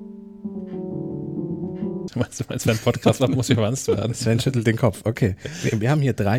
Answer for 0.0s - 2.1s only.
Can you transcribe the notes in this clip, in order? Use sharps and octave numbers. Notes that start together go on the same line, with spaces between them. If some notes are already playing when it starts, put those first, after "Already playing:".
Already playing: G3 A3
G3
F#3 G#3
E3 F#3
D3 E3
D3 E3
D3 E3
D#3 F3
D#3 F3
E3 F#3
F3 G3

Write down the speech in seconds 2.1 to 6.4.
Du meinst, du meinst wenn ein Podcast macht, muss verwanzt werden. Sven schüttelt den Kopf. Okay. Wir, wir haben hier drei